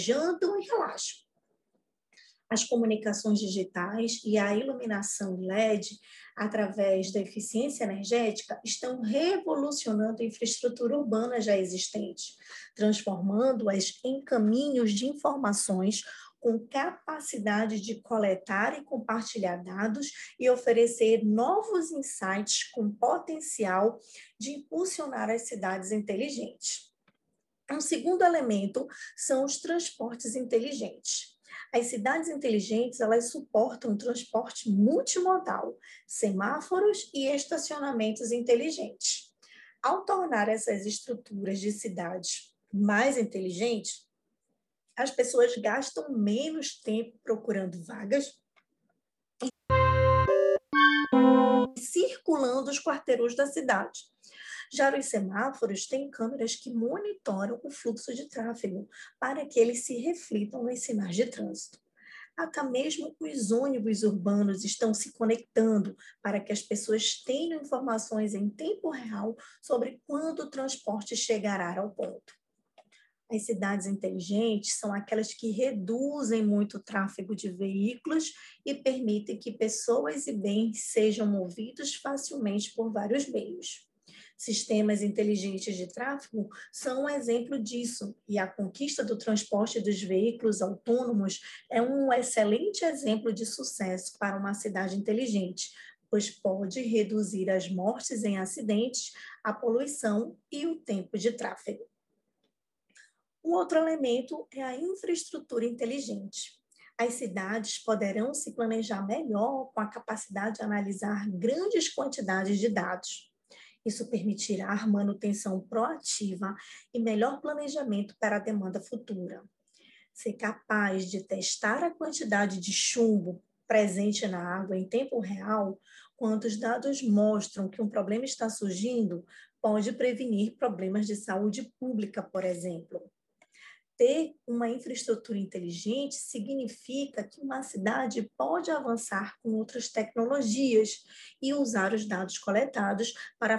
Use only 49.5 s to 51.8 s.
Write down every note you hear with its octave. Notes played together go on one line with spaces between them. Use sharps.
F2 B2 C5
G4 C#5 D5
D4 C#6 G6 A6
A3 C4 B4 B5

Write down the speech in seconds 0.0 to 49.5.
jantam e relaxam. As comunicações digitais e a iluminação LED, através da eficiência energética, estão revolucionando a infraestrutura urbana já existente, transformando-as em caminhos de informações com capacidade de coletar e compartilhar dados e oferecer novos insights com potencial de impulsionar as cidades inteligentes. Um segundo elemento são os transportes inteligentes. As cidades inteligentes, elas suportam transporte multimodal, semáforos e estacionamentos inteligentes. Ao tornar essas estruturas de cidades mais inteligentes, as pessoas gastam menos tempo procurando vagas e